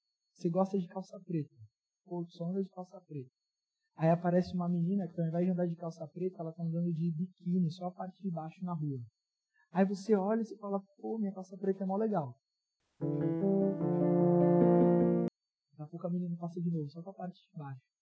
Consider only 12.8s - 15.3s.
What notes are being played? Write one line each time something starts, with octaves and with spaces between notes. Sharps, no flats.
D3 E3
E3
E3 G3
D4
D3 F3
D4
D3
D4
A#3
A#3
A#3